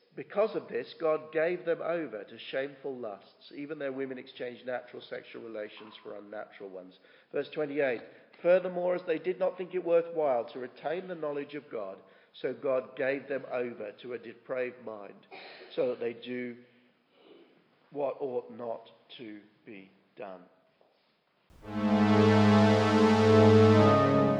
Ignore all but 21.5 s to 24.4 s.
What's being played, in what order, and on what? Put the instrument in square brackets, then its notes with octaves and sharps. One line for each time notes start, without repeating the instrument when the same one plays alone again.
[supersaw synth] G#2 A3
[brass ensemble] A4
F#1 C#3 D#5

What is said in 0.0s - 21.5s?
Because of this, God gave them over to shameful lusts. Even their women exchanged natural sexual relations for unnatural ones. Verse 28 Furthermore, as they did not think it worthwhile to retain the knowledge of God, so God gave them over to a depraved mind, so that they do what ought not to be done.